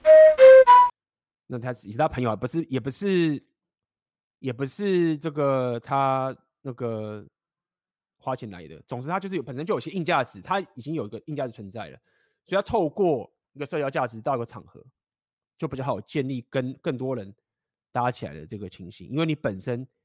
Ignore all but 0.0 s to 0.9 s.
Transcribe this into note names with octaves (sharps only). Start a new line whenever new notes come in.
D#5
C5
B5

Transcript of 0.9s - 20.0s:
那他其他朋友啊，不是，也不是，也不是这个他那个花钱来的。总之，他就是有本身就有些硬价值，他已经有一个硬价值存在了，所以要透过一个社交价值到一个场合，就比较好建立跟更多人。搭起来的这个情形，因为你本身